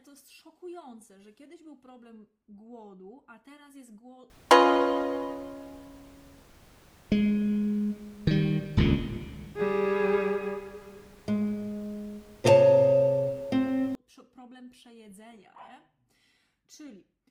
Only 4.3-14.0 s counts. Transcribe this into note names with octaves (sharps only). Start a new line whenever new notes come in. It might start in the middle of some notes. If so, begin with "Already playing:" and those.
C#4 F4 B4 D#5
G#3
D#3 G3
D#1 C#2 A#2 D3
G3 G#4
G#3
C3 G#4 A4 C5 C#5 A5
C4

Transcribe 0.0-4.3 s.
To jest szokujące, że kiedyś był problem głodu, a teraz jest